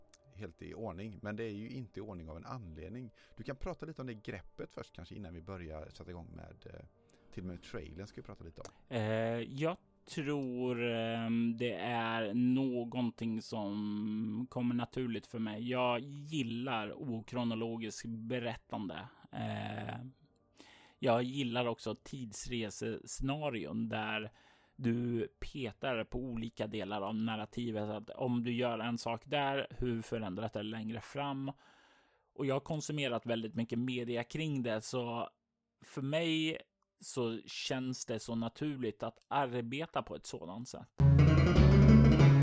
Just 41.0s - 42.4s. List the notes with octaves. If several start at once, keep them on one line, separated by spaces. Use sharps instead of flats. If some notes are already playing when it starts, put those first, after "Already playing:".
Already playing: E2 C#3
D3
D#3
E3
F3
C#2 B2 F#3
G3
G#3
A3
A3
D#3
C#3 E3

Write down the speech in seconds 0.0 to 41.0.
helt i ordning. Men det är ju inte i ordning av en anledning. Du kan prata lite om det greppet först kanske innan vi börjar sätta igång med eh, till och med trailern ska vi prata lite om. jag tror ehm, det är någonting som kommer naturligt för mig. Jag gillar okronologiskt berättande. Eh, jag gillar också tidsresescenarion där du petar på olika delar av narrativet. Att om du gör en sak där, hur förändras det längre fram? Och jag har konsumerat väldigt mycket media kring det, så för mig så känns det så naturligt att arbeta på ett sådant sätt.